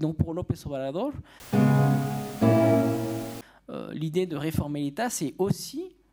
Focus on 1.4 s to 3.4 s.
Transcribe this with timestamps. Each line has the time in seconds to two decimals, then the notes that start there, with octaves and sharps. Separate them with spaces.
1.53 C#3 G#3 B3
2.41 A#2 A#3 C#4 E4